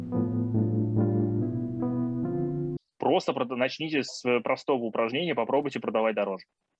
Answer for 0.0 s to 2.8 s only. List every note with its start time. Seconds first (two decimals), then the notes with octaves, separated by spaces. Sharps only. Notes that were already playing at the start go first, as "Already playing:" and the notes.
Already playing: A2 F3 B3
0.12 A2 F3 B3
0.54 A2 G3 D4 F4
0.96 A2 G3 D4 F4
1.38 B2 B3 E4
1.80 B2 B3 E4
2.23 D3 F3 C4 F4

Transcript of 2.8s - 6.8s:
Просто начните с простого упражнения, попробуйте продавать дороже.